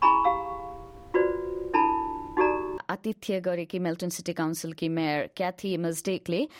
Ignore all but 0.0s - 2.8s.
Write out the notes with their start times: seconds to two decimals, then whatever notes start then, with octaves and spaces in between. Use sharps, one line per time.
0.02 E4 G#4 G#5 A#5 B5 C#6
0.24 G4 F5 E6
1.14 F4 F#4 B4 C5 D5
1.74 D4 E4 A4 A5 B5
2.37 D#4 F#4 G4 A4 D5 A#5